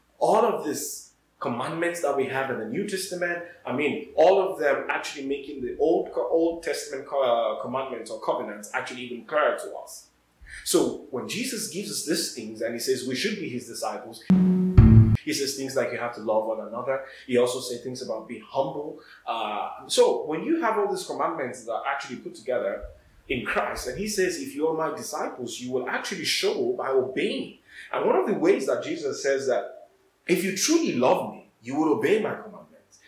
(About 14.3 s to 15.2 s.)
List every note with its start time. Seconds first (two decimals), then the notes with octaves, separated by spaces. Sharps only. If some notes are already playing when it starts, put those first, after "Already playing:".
Already playing: F#3
14.77 A2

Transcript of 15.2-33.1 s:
he says things like you have to love one another. He also says things about being humble. Uh, so when you have all these commandments that are actually put together in Christ, and he says, if you are my disciples, you will actually show by obeying. And one of the ways that Jesus says that if you truly love me, you will obey my commandments.